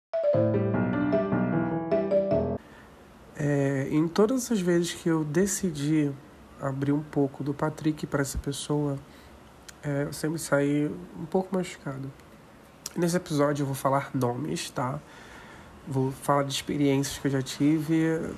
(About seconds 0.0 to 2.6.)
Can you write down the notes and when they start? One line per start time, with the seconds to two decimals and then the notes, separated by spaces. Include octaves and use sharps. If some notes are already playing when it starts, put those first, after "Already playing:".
0.13 E5
0.24 D5
0.33 A2 C5
0.54 G3
0.74 B1
0.93 D4
1.13 G3 E5
1.32 B1
1.52 E3
1.71 E3
1.91 G3 E5
2.11 G3 D5
2.31 E1 E5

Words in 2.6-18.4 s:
É, em todas as vezes que eu decidi abrir um pouco do Patrick para essa pessoa, é, eu sempre saí um pouco machucado. Nesse episódio eu vou falar nomes, tá? Vou falar de experiências que eu já tive.